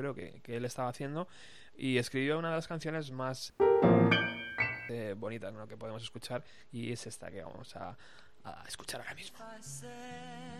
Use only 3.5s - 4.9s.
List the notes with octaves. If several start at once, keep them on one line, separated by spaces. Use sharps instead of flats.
G4 A4 A#4
A1 F3 A#3 C4
G6 C#7 D7 F#7 G7
B6 C#7 E7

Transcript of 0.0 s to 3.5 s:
creo que, que él estaba haciendo, y escribió una de las canciones más